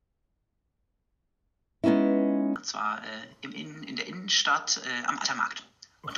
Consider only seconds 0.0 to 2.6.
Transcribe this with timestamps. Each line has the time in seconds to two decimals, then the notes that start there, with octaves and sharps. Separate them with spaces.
1.84 G#3 B3 C#4 D#4 E4